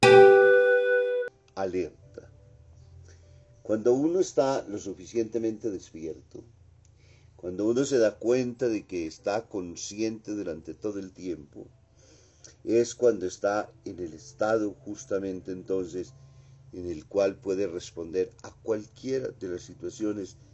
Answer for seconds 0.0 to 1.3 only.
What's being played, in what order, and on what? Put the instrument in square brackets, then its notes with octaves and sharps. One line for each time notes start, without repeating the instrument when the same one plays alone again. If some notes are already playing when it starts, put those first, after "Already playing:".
[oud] G4 [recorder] B4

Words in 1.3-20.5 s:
alerta. Cuando uno está lo suficientemente despierto, cuando uno se da cuenta de que está consciente durante todo el tiempo, es cuando está en el estado justamente entonces en el cual puede responder a cualquiera de las situaciones